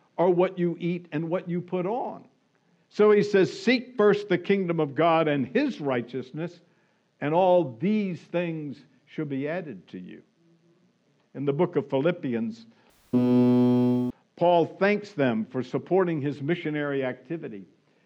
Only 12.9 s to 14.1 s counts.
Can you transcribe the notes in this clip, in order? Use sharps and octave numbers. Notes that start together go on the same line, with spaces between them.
B2